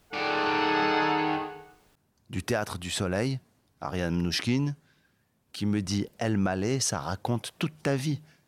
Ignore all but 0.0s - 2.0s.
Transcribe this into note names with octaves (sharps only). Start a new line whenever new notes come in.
D#3 G#4 A4 D5 F#5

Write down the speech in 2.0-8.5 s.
du Théâtre du Soleil, Ariane Mnouchkine, qui me dit El Malais, ça raconte toute ta vie.